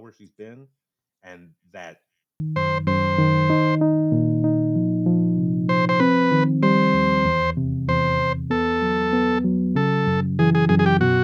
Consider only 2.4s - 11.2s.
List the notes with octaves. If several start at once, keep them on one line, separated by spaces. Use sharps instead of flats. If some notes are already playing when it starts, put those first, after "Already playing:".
Already playing: D#3
F#2 C5
F#2 C5
D#3
D#4
D#4
A#2
D#4
F3
F3
C3
F3 C5
C5
C4 B4
D#3
G3 C5
D#2
E2
C3
E2 C5
E2
B3 A4
F#3
B3
F#3
C#3 A4
F#2
E3 G#4
G#4
F#2 G#4
G#4
G4
B2 F#4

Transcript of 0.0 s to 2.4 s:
where she's been and that